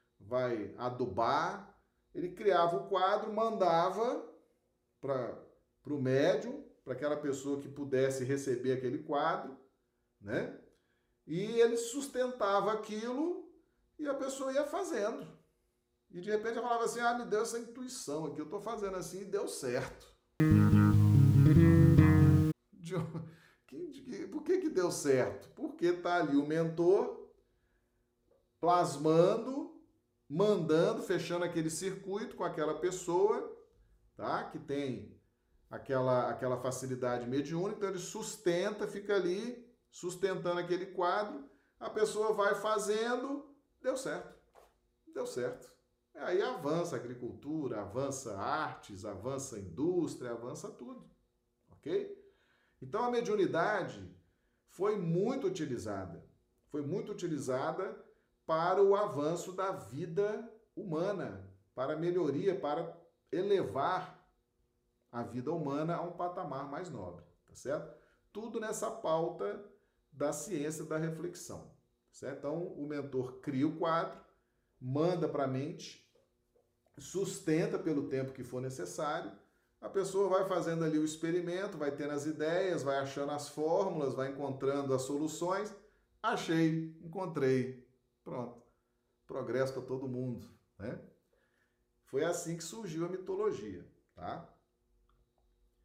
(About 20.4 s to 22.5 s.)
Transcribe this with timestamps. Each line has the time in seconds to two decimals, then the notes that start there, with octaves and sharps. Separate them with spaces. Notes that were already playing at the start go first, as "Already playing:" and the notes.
Already playing: D#3
20.51 G#2
20.72 G#2
20.93 G#2
21.15 C#3
21.34 C#3
21.46 D#3
21.55 F#2 E3
21.77 C#3
21.97 F#2 D#3
22.18 C#3